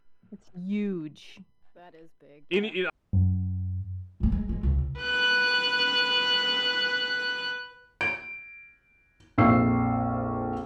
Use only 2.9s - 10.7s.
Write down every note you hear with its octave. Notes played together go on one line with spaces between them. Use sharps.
F#2
G2 A3
G#3
D3 G#3
C#2 C#3
B4 F#6
D7
A#1 F2 F5 C#6 E6 C7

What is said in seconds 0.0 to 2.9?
It's huge. That is big. and, yeah.